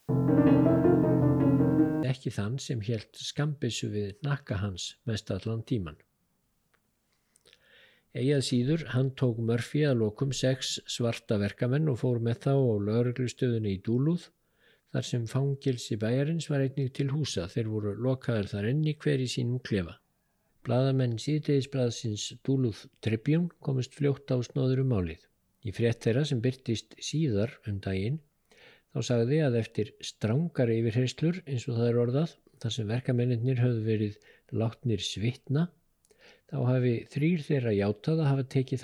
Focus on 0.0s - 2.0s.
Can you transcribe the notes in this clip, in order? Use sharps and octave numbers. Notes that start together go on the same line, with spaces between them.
F1
D#3 C#4
D4
F1 C#4
D#3 E4
F1 F4
F1 D#4
F1 D4
F1 C#4
D#3
D#3